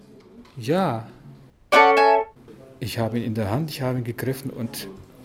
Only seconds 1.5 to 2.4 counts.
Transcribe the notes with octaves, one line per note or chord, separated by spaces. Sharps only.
C#4 E4 A4 D5 F#5
E5 G#5